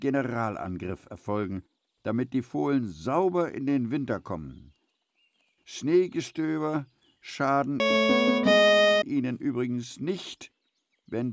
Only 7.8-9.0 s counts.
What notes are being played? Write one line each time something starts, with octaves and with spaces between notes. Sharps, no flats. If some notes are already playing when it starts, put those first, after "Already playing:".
Already playing: A3 C#5
A3
B3
B3
G#3 D#5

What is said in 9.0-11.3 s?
ihnen übrigens nicht, wenn